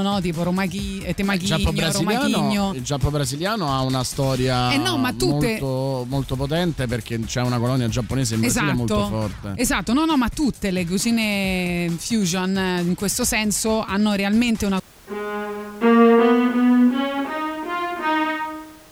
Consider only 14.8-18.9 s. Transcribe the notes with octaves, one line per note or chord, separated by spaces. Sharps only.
G#3
A#3
B3
B3
C#4
D#4
F4
D#4